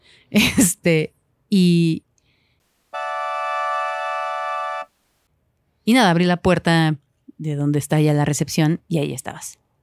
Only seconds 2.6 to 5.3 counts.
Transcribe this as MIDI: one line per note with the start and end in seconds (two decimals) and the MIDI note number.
2.94 4.81 74
2.94 4.81 76
2.94 4.81 78
2.94 4.81 81
2.94 4.81 86